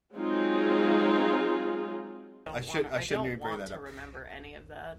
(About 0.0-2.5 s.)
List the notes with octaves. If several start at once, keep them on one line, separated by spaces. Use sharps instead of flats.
F#3 G#3 C4 D#4 F4 G#4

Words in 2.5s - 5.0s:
I, I, should wanna, I shouldn't don't even bring that to up. remember any of that.